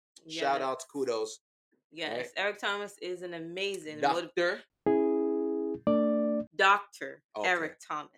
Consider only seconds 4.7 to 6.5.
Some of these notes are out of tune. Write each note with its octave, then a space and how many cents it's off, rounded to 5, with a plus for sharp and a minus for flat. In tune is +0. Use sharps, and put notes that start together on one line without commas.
C#4 -30 E4 +0 G#4 -5
A3 +45 D4 +0 D5 +5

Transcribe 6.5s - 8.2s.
Doctor Okay. Eric Thomas.